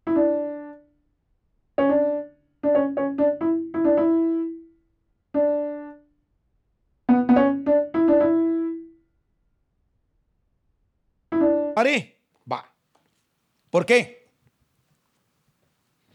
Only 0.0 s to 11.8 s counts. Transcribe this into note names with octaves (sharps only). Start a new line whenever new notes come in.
E4
D4
C#4
D4
D4
C#4
C#4
D4
E4
E4
D4
E4
D4
B3
B3
C#4
D4
E4
D4
E4
E4
D4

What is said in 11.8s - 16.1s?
haré. Va. ¿Por qué?